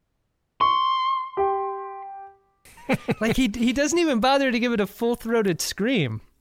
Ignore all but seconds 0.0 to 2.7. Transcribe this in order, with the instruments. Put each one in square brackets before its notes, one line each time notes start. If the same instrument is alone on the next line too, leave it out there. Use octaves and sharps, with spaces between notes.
[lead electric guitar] C6 [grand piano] C#6
[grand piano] G4